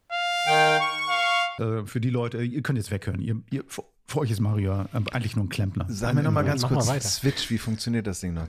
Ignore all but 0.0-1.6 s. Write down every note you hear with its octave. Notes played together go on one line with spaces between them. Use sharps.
F5
D#3 G5
C#6
F5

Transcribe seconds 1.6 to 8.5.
Äh, für die Leute, ihr könnt jetzt weghören. Ihr, ihr, für euch ist Mario eigentlich nur ein Klempner. Sag mir noch mal ganz kurz, Switch, wie funktioniert das Ding noch?